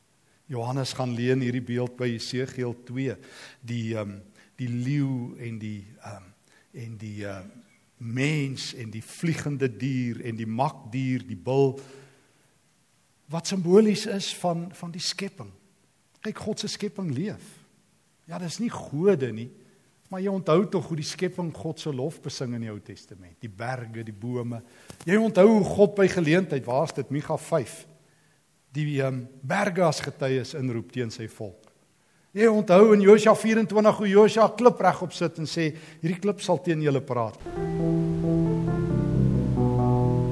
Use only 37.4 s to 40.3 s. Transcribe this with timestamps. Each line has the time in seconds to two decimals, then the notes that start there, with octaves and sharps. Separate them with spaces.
37.46 F4
37.56 E3 G4
37.79 E3
38.01 F2
38.24 E3
38.46 B2 A4
38.67 C2 F4
38.90 C2 D4
39.13 C2
39.34 B2
39.57 B2
39.79 B2
40.01 E2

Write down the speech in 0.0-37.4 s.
Johannes gaan leen hierdie beeld by Jesegiel 2, die ehm um, die leeu en die ehm um, en die uh, mens en die vliegende dier en die makdier, die bil wat simbolies is van van die skepping. Kyk God se skepping leef. Ja, dis nie gode nie, maar jy onthou tog hoe die skepping God se lof besing in die Ou Testament. Die berge, die bome. Jy onthou hoe God by geleentheid, waar's dit Micha 5, die um, berge as getuies inroep teen sy volk. Jy onthou in Josua 24 hoe Josua klip regop sit en sê hierdie klip sal teen julle praat